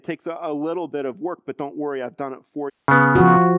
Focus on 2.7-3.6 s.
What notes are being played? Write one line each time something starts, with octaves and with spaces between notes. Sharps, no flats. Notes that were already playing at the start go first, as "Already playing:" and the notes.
C#3 B3
F3 F4 F#4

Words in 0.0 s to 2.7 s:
It takes a, a little bit of work, but don't worry, I've done it for